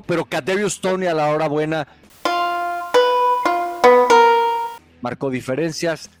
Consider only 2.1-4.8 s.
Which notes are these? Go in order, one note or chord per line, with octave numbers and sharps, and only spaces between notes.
F4
B4
F4
B3
A#4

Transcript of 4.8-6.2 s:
marcó diferencias.